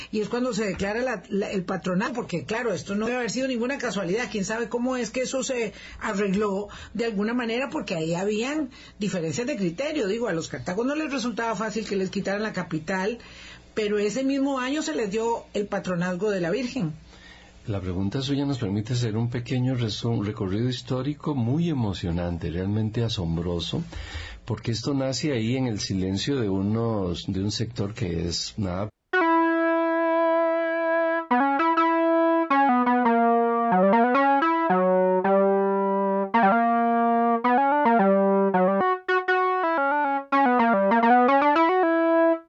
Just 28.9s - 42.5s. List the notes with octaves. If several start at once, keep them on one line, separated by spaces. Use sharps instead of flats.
F#4
E4
B3
C#4
E4
E4
C#4
B3
B3
A#3
F#3
G3
A#3
B3
C#4
E4
F#3
G3
A#3
G3
A#3
B3
C#4
D4
A#3
G3
F#3
G3
F#4
F#4
F#4
E4
C#4
D4
C#4
C#4
B3
A#3
G3
A#3
A#3
B3
C#4
D4
E4
F#4
E4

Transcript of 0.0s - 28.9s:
y es cuando se declara la- la- el patronato, porque claro, esto no debe haber sido ninguna casualidad. Quién sabe cómo es que eso se arregló de alguna manera, porque ahí habían diferencias de criterio. Digo, a los cartagos no les resultaba fácil que les quitaran la capital, pero ese mismo año se les dio el patronazgo de la Virgen. La pregunta suya nos permite hacer un pequeño recorrido histórico muy emocionante, realmente asombroso, porque esto nace ahí en el silencio de unos de un sector que es nada